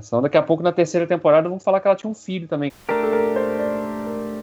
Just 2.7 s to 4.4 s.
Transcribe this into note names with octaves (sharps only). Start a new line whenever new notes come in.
A3 D4 G4 A#4
A4
A#4
C5
D5
A#4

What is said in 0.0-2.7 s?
Senão daqui a pouco na terceira temporada vão falar que ela tinha um filho também